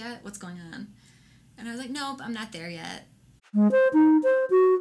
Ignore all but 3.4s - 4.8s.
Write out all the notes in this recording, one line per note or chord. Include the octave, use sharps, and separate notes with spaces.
G#3
C5
D#4
C5
F#4